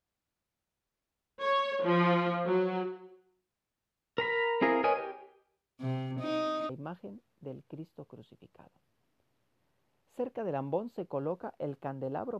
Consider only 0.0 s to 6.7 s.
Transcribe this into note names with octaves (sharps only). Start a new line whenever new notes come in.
C#5
F3
F#3
A#4 A#5 B5
C4 E4 G#4 A#4 F5
A#4 B4 C#5 D#5 G#5
G4
C3
D#4